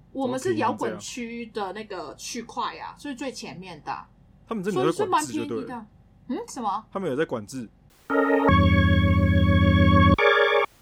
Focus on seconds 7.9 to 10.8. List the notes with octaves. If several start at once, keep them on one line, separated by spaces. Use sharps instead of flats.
C#4 A4 A#4 D#5
E2 G2 C#5 C#6
G#4 A#4 C#5 D5 C#6 D6